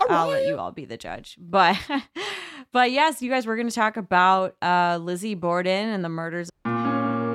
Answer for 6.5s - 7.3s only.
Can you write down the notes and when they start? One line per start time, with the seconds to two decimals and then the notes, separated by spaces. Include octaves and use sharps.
6.65 A#2
6.85 C#4
7.05 A#3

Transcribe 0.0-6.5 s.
A I'll let you all be the judge. But, but yes, you guys, we're going to talk about uh, Lizzie Borden and the murders